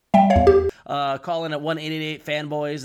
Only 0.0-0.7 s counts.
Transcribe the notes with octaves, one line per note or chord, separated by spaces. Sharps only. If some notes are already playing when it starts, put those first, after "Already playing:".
G3 E5 G5
C#5 F5
E2
G4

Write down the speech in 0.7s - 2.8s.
Uh, call in at one eight eight eight fanboys.